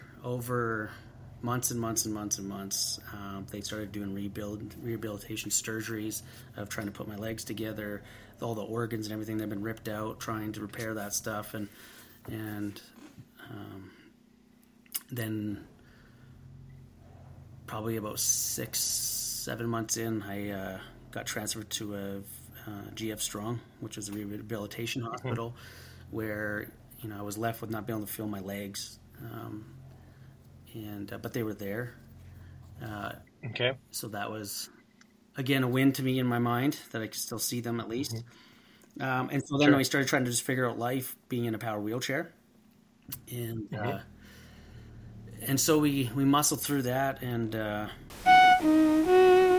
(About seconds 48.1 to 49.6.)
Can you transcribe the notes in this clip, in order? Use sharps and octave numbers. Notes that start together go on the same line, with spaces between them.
F#5
D#4
F#4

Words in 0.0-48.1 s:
wow. over months and months and months and months. Um, they started doing rebuild rehabilitation surgeries of trying to put my legs together, all the organs and everything that have been ripped out, trying to repair that stuff, and and um, then probably about six seven months in, I uh, got transferred to a uh, GF Strong, which was a rehabilitation mm-hmm. hospital, mm-hmm. Where you know I was left with not being able to feel my legs. Um, and uh, but they were there. Uh, okay. So that was again a win to me in my mind that I could still see them at least. Mm-hmm. Um, and so then sure. I started trying to just figure out life being in a power wheelchair, and uh, mm-hmm. uh, and so we we muscled through that, and uh,